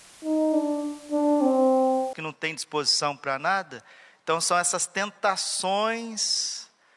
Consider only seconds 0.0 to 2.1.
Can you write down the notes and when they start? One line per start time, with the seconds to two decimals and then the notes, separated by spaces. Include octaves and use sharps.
0.24 D#4
0.53 D4
1.12 D4
1.41 C4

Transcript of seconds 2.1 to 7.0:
que não tem disposição para nada. Então são essas tentações